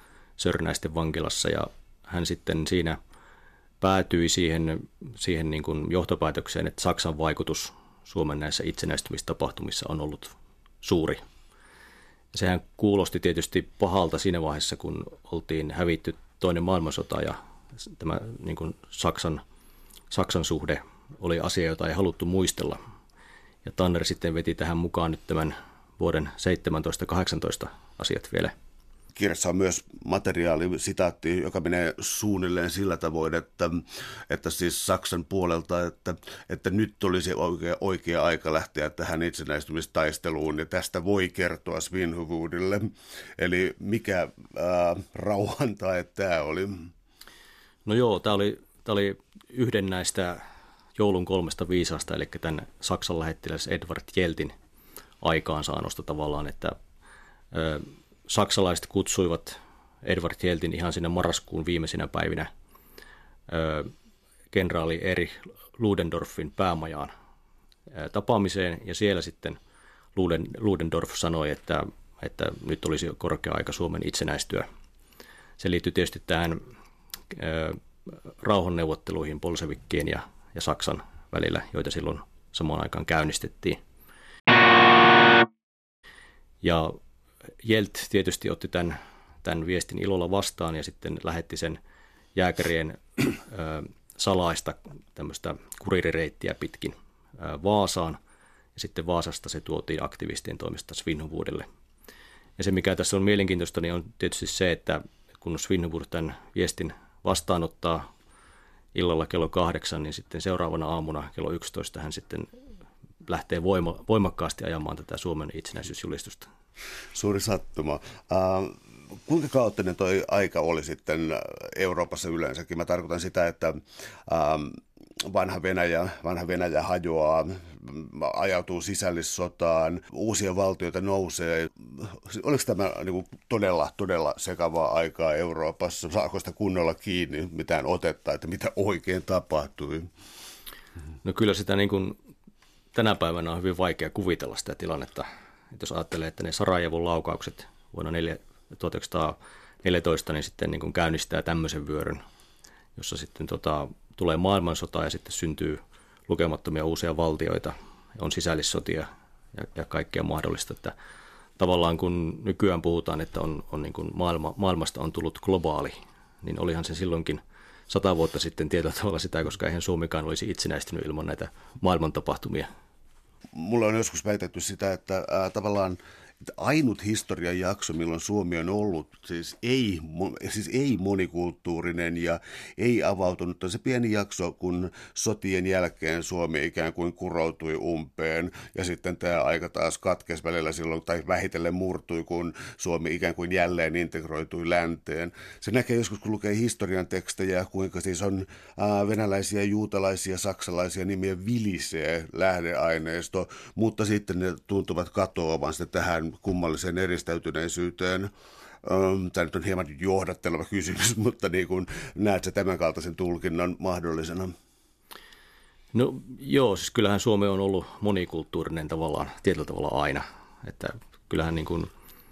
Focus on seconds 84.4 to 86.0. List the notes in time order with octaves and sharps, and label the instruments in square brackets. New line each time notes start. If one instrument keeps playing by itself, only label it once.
[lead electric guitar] A#2 F#4